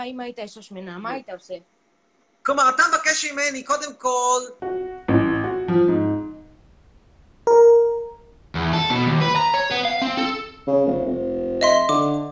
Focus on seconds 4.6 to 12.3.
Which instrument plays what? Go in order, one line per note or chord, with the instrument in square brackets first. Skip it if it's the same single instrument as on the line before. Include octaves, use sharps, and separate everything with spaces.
[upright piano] F#4
A1
F#4
F3
G#2
[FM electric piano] A#4
[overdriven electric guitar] E2
A4
B2
D#2
B4
A#5
C#5
B3
F5
C4
A4
[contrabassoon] C#3
F1
F1
[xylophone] D#5 E5 C6
[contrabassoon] D3 [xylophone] D6